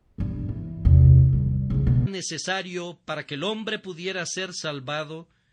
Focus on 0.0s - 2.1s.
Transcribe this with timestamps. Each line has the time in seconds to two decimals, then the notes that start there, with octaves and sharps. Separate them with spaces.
0.18 B1 G2
0.49 E3
0.85 E2 C3
1.33 D#3 G3
1.70 C2 C#3
1.87 B2